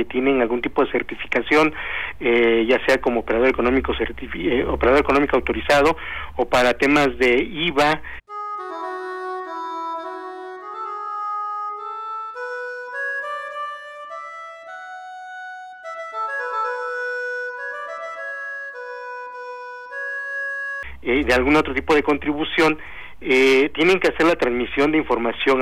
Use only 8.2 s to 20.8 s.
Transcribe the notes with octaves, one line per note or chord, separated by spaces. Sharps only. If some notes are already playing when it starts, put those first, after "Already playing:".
G#4
F#4
E4
F#4
E4
E4
F#4
G#4
A4
G#4
A4
B4
C#5
D5
D5
E5
F#5
E5
E5
A4
C#5
B4
A4
B4
C#5
D5
E5
E5
C#5
B4
B4
C#5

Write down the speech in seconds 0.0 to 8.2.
tienen algún tipo de certificación, eh, ya sea como operador económico eh, operador económico autorizado o para temas de IVA,